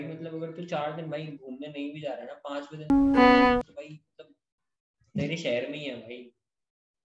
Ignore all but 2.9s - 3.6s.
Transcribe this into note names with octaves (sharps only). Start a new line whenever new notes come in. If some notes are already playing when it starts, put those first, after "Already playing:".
Already playing: C#4
B3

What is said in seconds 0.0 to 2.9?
मतलब अगर तू चार दिन भाई घूमने नहीं भी जा रहा है ना पाँचवें दिन